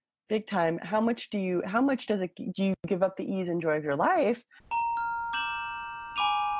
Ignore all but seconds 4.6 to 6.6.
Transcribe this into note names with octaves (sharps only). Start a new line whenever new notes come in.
A#5
F6
D6 G6 E7 F#7
G#5 B5 D6 D#7 F7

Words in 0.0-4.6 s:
big time. How much do you, how much does it, do you give up the ease and joy of your life